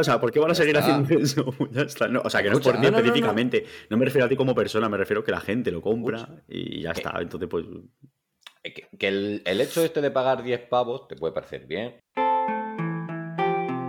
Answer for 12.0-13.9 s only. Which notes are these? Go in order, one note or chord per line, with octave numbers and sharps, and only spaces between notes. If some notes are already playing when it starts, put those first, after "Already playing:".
C4 A4
A3
E3
E3
F3 G4
C3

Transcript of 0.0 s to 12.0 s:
O sea, ¿por qué van a Ya seguir está. haciendo eso? ya está. No, o sea, que no es por ti no, no, no, no. específicamente. No, me refiero a ti como persona, me refiero a que la gente lo compra Escucha. y ya Que- está. Entonces, pues. Eh, Que, que el, el hecho este de pagar 10 pavos te puede parecer bien